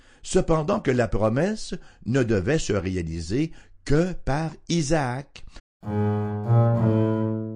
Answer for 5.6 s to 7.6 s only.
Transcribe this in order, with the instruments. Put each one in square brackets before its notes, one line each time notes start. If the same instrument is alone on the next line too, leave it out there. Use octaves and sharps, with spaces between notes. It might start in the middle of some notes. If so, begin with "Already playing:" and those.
[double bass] G#2
A#2
A2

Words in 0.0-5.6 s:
cependant que la promesse ne devait se réaliser que par Isaac.